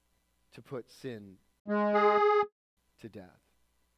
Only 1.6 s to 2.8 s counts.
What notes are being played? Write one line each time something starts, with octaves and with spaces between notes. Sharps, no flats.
G#3
G#4